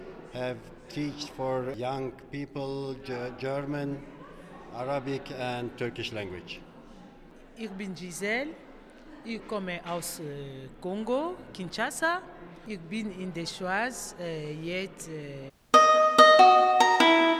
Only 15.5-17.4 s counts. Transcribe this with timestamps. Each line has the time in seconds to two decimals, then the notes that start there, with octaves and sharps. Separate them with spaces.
15.74 D#5
16.18 D#5
16.39 F#4
16.80 A#5
17.00 E4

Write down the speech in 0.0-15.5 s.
have taught for young people Ge- German, Arabic, and Turkish language. Ik ben Giselle. Ik kom uit eh, Congo, Kinshasa. Ik ben in de Schweiz uh, jetzt uh,